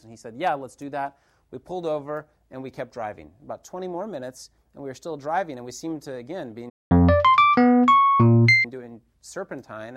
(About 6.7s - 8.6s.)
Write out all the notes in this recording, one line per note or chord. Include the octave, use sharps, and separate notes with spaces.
F2
D5
C6
D6
B3
C#6
A#2
C7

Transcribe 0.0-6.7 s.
And he said, yeah, let's do that. We pulled over and we kept driving. About 20 more minutes, and we were still driving, and we seemed to, again, be